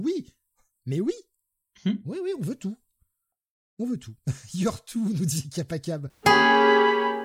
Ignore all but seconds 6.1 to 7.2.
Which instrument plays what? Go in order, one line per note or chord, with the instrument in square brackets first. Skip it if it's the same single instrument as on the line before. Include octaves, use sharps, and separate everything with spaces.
[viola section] A#3 C#4 G4 [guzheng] G#4 [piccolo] B5